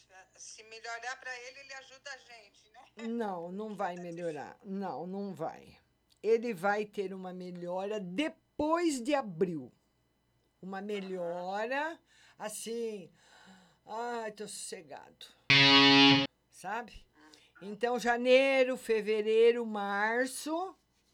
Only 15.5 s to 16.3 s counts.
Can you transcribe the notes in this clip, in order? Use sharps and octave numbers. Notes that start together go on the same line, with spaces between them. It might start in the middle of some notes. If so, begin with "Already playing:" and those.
Already playing: C#3